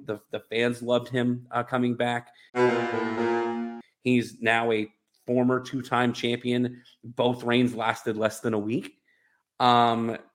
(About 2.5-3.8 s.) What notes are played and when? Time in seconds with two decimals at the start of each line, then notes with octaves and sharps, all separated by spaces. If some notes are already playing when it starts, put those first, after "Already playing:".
2.56 B2
2.67 A#2
2.92 A2
3.16 A#2